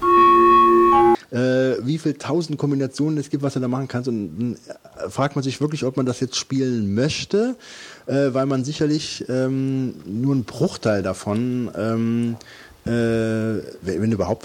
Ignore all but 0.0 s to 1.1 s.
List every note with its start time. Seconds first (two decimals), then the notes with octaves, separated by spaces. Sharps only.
0.02 F4 C#6
0.17 A#3
0.33 A#3
0.48 F4
0.62 A#3
0.78 A#3
0.92 A#3 G#5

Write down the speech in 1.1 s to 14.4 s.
äh, wie viel tausend Kombinationen es gibt, was du da machen kannst. Und dann äh, fragt man sich wirklich, ob man das jetzt spielen möchte, äh, weil man sicherlich ähm, nur einen Bruchteil davon ähm, äh, wenn, wenn du überhaupt